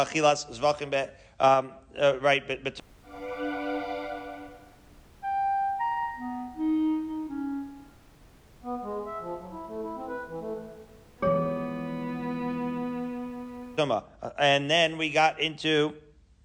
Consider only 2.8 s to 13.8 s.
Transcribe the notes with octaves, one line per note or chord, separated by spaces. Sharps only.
D4 B4 F5 F#5 D6
G5
A#5
B3
D#4
D#4
C#4
B3
G#3
E5
F3
F#3
E4
A3
E4
C4
B4
E3
A3
E3 F3 G#3 B3 G#4 C#5